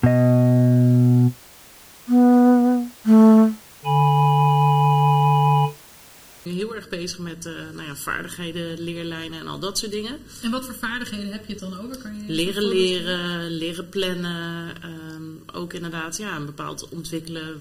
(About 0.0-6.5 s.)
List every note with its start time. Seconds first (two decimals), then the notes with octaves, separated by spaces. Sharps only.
0.03 B2 D#5
2.09 B3
3.06 A3
3.85 D3 G#5 B5